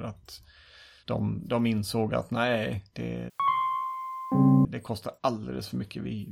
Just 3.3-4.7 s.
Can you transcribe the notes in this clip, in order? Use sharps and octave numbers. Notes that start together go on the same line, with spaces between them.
C#6
C6
C#3 G3 C4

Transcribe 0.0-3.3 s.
att de, de insåg att nej, det,